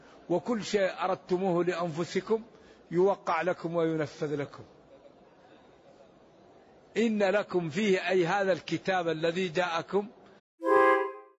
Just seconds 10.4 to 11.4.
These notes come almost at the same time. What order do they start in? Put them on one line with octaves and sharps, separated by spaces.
E4 C5 G4 G#4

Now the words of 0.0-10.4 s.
وكل شيء أردتموه لأنفسكم يوقع لكم وينفذ لكم. إن لكم فيه أي هذا الكتاب الذي جاءكم